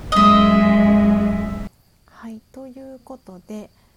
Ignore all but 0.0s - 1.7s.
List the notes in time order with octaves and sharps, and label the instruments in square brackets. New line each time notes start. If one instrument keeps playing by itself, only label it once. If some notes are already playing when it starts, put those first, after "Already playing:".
[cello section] F#2 G#3 [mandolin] D#5 E5